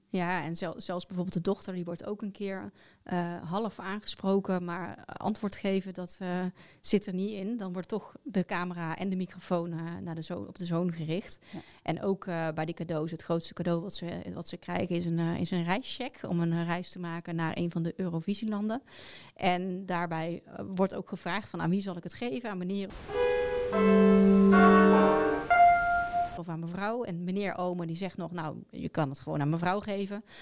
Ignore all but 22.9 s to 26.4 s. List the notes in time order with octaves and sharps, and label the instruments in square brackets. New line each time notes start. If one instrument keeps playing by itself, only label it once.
[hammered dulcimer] G4 [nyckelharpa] G#4 B4
[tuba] G3 [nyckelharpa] A4 [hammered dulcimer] C5 E5
[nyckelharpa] D#4 A4 [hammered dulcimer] F#4 C#5 F5
[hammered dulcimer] D#3 D4 G4
[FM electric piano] F5